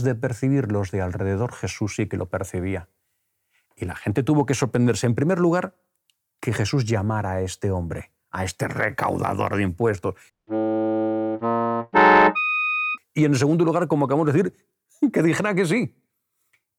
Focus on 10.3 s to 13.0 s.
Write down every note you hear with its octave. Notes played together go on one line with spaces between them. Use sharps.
A2
A#2
F#3 G#3 D#4 A4
D#6